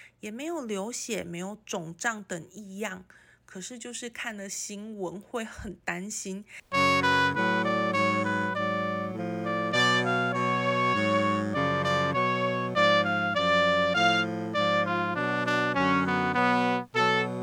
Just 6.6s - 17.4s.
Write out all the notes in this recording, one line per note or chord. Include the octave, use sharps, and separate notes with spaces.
F#2 C#3 F#3 C#5
B4
A2 F#3 B4
D5
G#2 F#3 C#5
B4
G#2 F#3 D5
A2 F3
D5
B2 F#3 D5
F5
B2 F#3 C#5
G#2 F#3
F#2 C#3 F3 D5
D5
B2 F#3 C#5
G#2 F3 D5
F5
F#2 F3 D5
A2 F3 F5
G#2 F3 D5
F4
B2 F#3 D4
D4
F#2 D3 F#3 C#4
B3
B2 F#3 B3
B2 F#3 A4